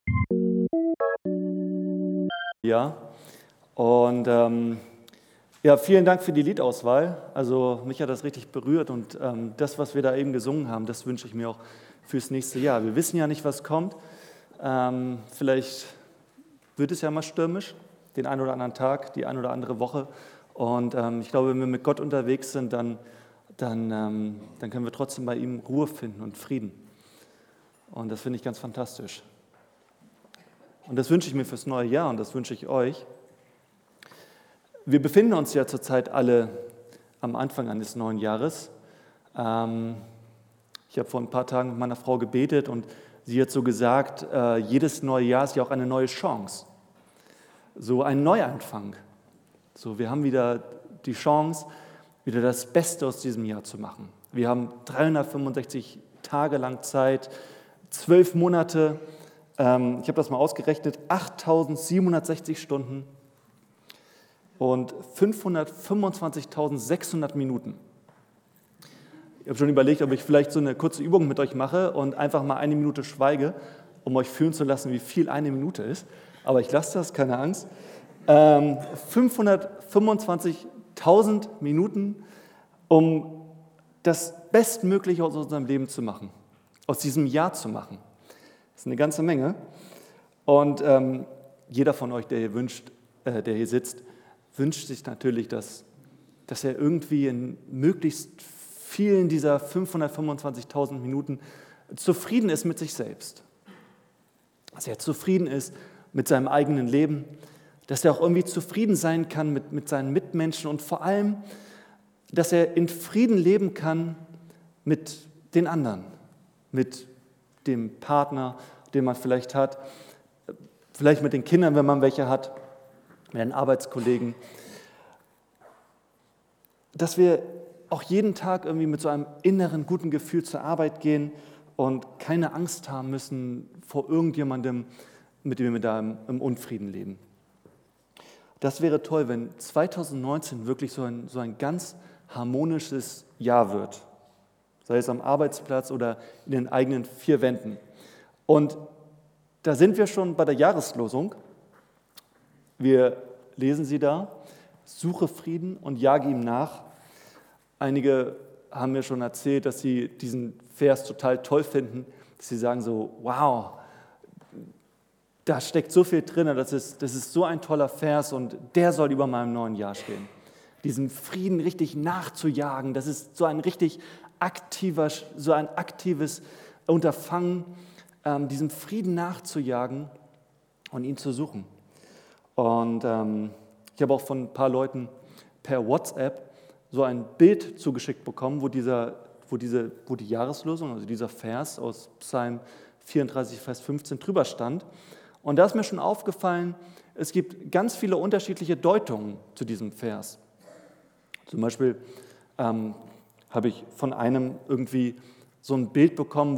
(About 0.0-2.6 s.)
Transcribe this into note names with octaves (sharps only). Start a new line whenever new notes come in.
F2 G#2 B2 C6
F#3 A#3
E4
A#4 C#5 E5 G#5
F#3 D4
F5 G6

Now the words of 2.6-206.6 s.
Jahr. Und ähm, ja, vielen Dank für die Liedauswahl. Also mich hat das richtig berührt und ähm, das, was wir da eben gesungen haben, das wünsche ich mir auch fürs nächste Jahr. Wir wissen ja nicht, was kommt. Ähm, vielleicht wird es ja mal stürmisch, den einen oder anderen Tag, die eine oder andere Woche. Und ähm, ich glaube, wenn wir mit Gott unterwegs sind, dann dann, ähm, dann können wir trotzdem bei ihm Ruhe finden und Frieden. Und das finde ich ganz fantastisch. Und das wünsche ich mir fürs neue Jahr und das wünsche ich euch. Wir befinden uns ja zurzeit alle am Anfang eines neuen Jahres. Ähm, ich habe vor ein paar Tagen mit meiner Frau gebetet und sie hat so gesagt, äh, jedes neue Jahr ist ja auch eine neue Chance. So ein Neuanfang. So, wir haben wieder die Chance, wieder das Beste aus diesem Jahr zu machen. Wir haben 365 Tage lang Zeit, zwölf Monate, ähm, ich habe das mal ausgerechnet, 8760 Stunden und 525.600 Minuten. Ich habe schon überlegt, ob ich vielleicht so eine kurze Übung mit euch mache und einfach mal eine Minute schweige, um euch fühlen zu lassen, wie viel eine Minute ist. Aber ich lasse das, keine Angst. Ähm, 525 1000 Minuten, um das Bestmögliche aus unserem Leben zu machen, aus diesem Jahr zu machen. Das ist eine ganze Menge. Und ähm, jeder von euch, der hier, wünscht, äh, der hier sitzt, wünscht sich natürlich, dass, dass er irgendwie in möglichst vielen dieser 525.000 Minuten zufrieden ist mit sich selbst. Dass er zufrieden ist mit seinem eigenen Leben, dass er auch irgendwie zufrieden sein kann mit, mit seinen Mitmenschen und vor allem, dass er in Frieden leben kann mit den anderen, mit dem Partner, den man vielleicht hat, vielleicht mit den Kindern, wenn man welche hat, mit den Arbeitskollegen. Dass wir auch jeden Tag irgendwie mit so einem inneren guten Gefühl zur Arbeit gehen und keine Angst haben müssen vor irgendjemandem, mit dem wir da im Unfrieden leben. Das wäre toll, wenn 2019 wirklich so ein, so ein ganz harmonisches Jahr wird, sei es am Arbeitsplatz oder in den eigenen vier Wänden. Und da sind wir schon bei der Jahreslosung. Wir lesen sie da, suche Frieden und jage ihm nach. Einige haben mir schon erzählt, dass sie diesen Vers total toll finden, dass sie sagen so, wow, da steckt so viel drin, das ist, das ist so ein toller Vers und der soll über meinem neuen Jahr stehen. Diesen Frieden richtig nachzujagen, das ist so ein richtig aktiver, so ein aktives Unterfangen, ähm, diesem Frieden nachzujagen und ihn zu suchen. Und ähm, ich habe auch von ein paar Leuten per WhatsApp so ein Bild zugeschickt bekommen, wo, dieser, wo, diese, wo die Jahreslosung, also dieser Vers aus Psalm 34, Vers 15 drüber stand. Und da ist mir schon aufgefallen, es gibt ganz viele unterschiedliche Deutungen zu diesem Vers. Zum Beispiel ähm, habe ich von einem irgendwie so ein Bild bekommen,